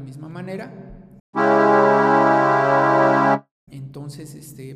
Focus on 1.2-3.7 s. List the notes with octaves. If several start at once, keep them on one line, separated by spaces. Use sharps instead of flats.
C#3 G#3 C#4 E4 G4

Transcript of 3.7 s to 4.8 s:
Entonces, este,